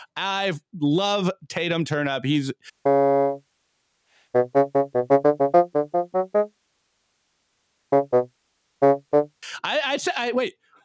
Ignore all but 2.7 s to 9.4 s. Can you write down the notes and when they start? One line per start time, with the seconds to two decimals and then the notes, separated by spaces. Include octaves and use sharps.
2.86 C#3
4.35 B2
4.55 C#3
4.75 C#3
4.95 B2
5.10 C#3
5.25 D3
5.40 C#3
5.54 F3
5.75 D3
5.94 F3
6.14 F#3
6.35 G#3
7.93 C#3
8.13 B2
8.82 C#3
9.13 D3